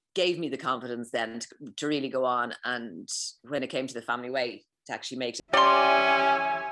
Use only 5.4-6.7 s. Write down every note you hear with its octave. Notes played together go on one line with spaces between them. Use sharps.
C#4 G4 D5 E5 G#5 C6